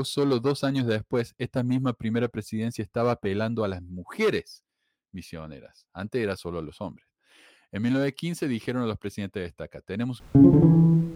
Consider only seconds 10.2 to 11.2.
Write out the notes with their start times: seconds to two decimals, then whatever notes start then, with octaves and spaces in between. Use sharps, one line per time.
10.35 C#3
10.44 F3
10.53 D3
10.62 E3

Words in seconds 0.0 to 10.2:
solo dos años después, esta misma primera presidencia estaba apelando a las mujeres misioneras. Antes era solo a los hombres. En 1915 dijeron a los presidentes de estaca, tenemos